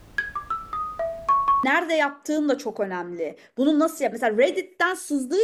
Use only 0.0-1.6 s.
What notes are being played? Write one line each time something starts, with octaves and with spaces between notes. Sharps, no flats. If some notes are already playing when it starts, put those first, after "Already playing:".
G#6
D6
E6
D#6
E5
C#6
C#6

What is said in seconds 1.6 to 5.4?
nerede yaptığın da çok önemli. Bunu nasıl yap? Mesela Reddit'ten sızdığı